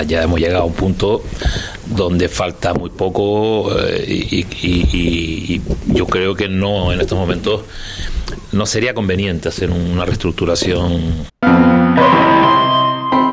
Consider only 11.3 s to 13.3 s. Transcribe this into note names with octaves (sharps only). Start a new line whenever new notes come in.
F2 B3 C4 F5
C3 B4 C#5 D#5 C6
A1 C4 E4
C3 C6
C4 B5